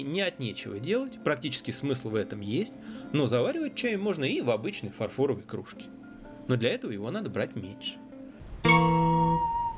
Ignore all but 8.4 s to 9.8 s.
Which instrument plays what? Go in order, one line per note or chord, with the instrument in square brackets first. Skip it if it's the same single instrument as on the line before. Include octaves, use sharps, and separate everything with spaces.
[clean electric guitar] E3 [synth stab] A#3 C#6 [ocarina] A#5